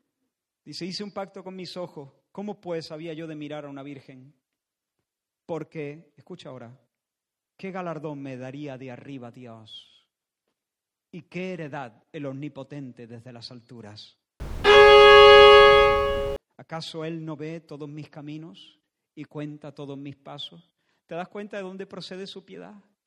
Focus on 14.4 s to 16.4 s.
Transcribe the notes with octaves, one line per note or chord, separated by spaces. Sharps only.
G#4 C#5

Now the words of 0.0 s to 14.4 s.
Dice, hice un pacto con mis ojos. ¿Cómo pues había yo de mirar a una virgen? Porque, escucha ahora, ¿qué galardón me daría de arriba Dios? ¿Y qué heredad el omnipotente desde las alturas?